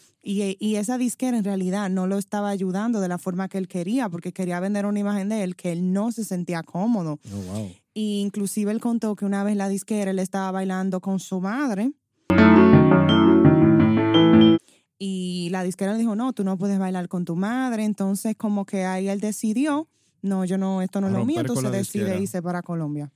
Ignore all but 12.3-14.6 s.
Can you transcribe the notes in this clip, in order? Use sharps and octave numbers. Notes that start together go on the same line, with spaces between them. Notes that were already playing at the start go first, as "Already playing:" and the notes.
Already playing: F#2 D#4 E4
A3
F#3 C#4
D#3
F#2
A3 E4
F#3
D#3
A2
A2
A3
E3 E4
A2
E4